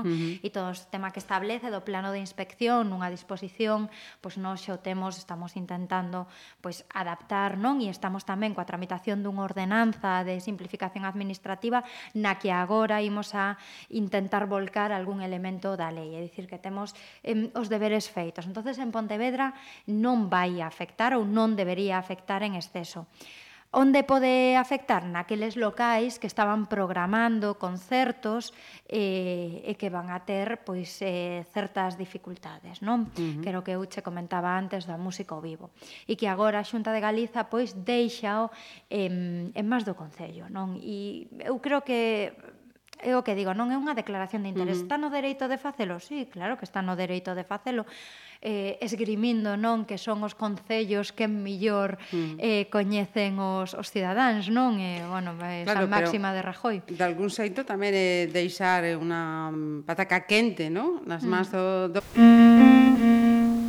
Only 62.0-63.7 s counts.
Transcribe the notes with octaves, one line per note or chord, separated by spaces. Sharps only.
A#3
C4
A#3